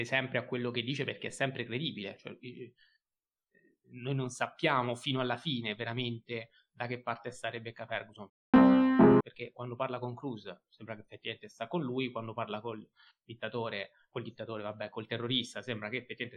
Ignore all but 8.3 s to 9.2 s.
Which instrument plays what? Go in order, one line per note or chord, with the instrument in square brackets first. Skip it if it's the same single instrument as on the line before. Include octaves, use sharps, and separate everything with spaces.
[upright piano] C2 C4
C3 F3 G#3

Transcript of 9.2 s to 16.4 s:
perché quando parla con Cruz sembra che effettivamente sta con lui, quando parla col dittatore, col dittatore, vabbè, col terrorista sembra che effettivamente